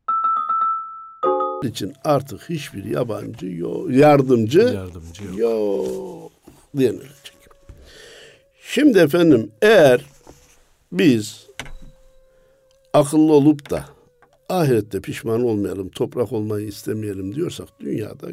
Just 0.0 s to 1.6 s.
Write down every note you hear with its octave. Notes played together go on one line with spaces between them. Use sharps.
E6
E6
D#6
E6
E6
D4 F#4 A4 C5 D#6
D#6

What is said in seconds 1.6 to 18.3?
için artık hiçbir yabancı yok, yardımcı, yardımcı yok. yok denilecek. Şimdi efendim eğer biz akıllı olup da ahirette pişman olmayalım, toprak olmayı istemeyelim diyorsak dünyada